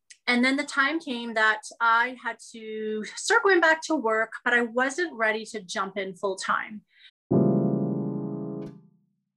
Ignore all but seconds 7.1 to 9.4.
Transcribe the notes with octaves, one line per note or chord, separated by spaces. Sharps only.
C#3 E3 F3 G3 G#3 A#3